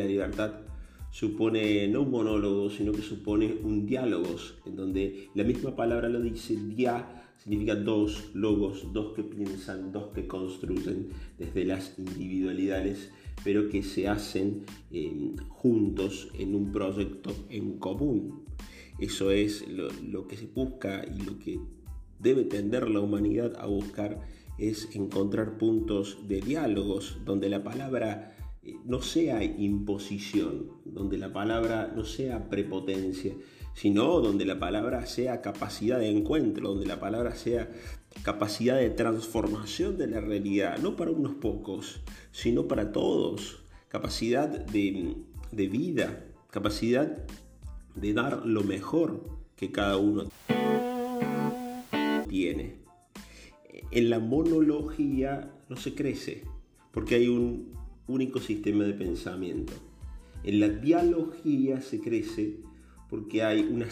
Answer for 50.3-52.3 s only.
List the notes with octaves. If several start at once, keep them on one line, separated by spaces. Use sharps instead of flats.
D3 A3 B3 F#4 A4
D3 A3 F#4 A4
A3 D4 F#4 B4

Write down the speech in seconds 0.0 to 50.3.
la libertad supone no un monólogo, sino que supone un diálogo, en donde la misma palabra lo dice, dia significa dos logos, dos que piensan, dos que construyen desde las individualidades, pero que se hacen eh, juntos en un proyecto en común. Eso es lo que se busca y lo que debe tender la humanidad a buscar es encontrar puntos de diálogos donde la palabra eh, no sea imposición, donde la palabra no sea prepotencia, sino donde la palabra sea capacidad de encuentro, donde la palabra sea capacidad de transformación de la realidad, no para unos pocos, sino para todos, capacidad de, de vida, capacidad de dar lo mejor que cada uno